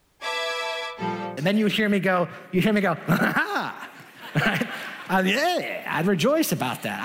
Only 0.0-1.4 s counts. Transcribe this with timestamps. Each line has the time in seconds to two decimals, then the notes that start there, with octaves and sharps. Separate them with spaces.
0.22 B4 E5 A5 D6 G#6
0.98 A#2 F3 G3 A4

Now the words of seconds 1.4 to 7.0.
And then you would hear me go, you'd hear me go, ha ha. Um, yeah, I'd rejoice about that.